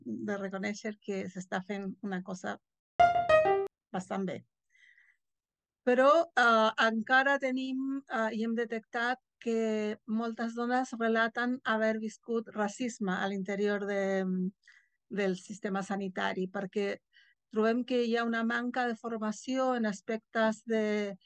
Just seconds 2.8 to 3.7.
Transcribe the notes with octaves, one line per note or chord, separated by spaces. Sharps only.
F5
F5
D#5
G4